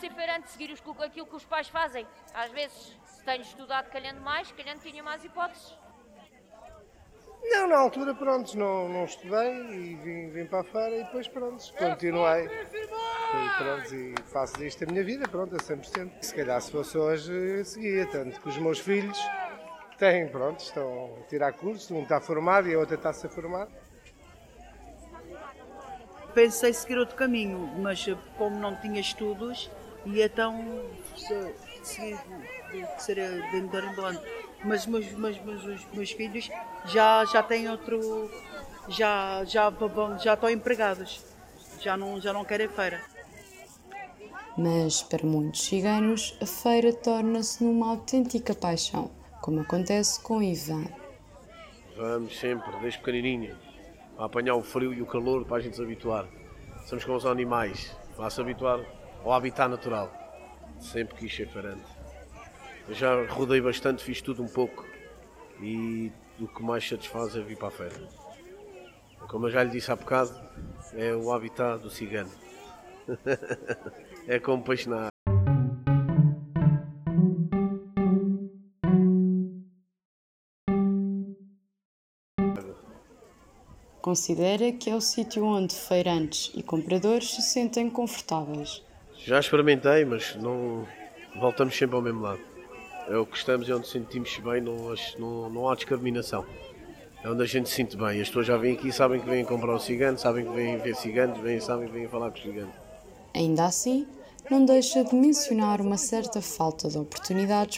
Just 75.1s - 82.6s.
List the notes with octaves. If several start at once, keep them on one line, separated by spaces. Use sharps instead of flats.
G2
C#3
B2
C#3
E3
D3
E3
D3
E3
F#3
E3
G3
G3
F#3
G3
E3
F#3
G3
G3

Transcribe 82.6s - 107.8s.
água. Considera que é o sítio onde feirantes e compradores se sentem confortáveis. Já experimentei, mas não voltamos sempre ao mesmo lado. É o que estamos e onde sentimos bem, não, não, não há discriminação é onde a gente se sente bem. As pessoas já vêm aqui, sabem que vêm comprar o cigano, sabem que vêm ver ciganos, vêm, sabem que vêm falar com os ciganos. Ainda assim, não deixa de mencionar uma certa falta de oportunidades